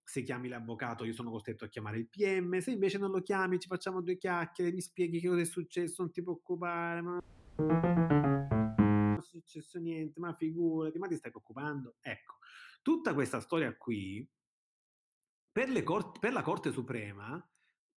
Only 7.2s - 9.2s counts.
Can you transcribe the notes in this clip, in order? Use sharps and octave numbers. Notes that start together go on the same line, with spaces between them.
D#3
E3
F3
E3
D3
C#3
A2
G#2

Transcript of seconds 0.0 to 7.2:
se chiami l'avvocato io sono costretto a chiamare il PM, se invece non lo chiami ci facciamo due chiacchiere, mi spieghi che cosa è successo, non ti preoccupare, ma non